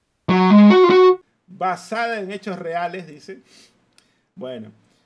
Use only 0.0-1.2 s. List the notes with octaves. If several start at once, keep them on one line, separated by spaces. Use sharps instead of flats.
F#3
G#3
F#4
F4
F#4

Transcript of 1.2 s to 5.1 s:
basada en hechos reales, dice. Bueno,